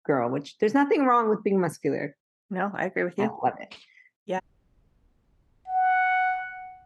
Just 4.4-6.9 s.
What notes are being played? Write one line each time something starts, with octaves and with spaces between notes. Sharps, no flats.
F#5